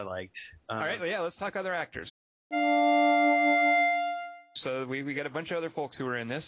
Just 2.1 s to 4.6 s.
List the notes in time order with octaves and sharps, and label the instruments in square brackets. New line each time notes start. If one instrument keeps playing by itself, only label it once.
[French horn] D4 [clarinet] F5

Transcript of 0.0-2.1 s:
liked. Uh, All right, well, yeah, let's talk other actors.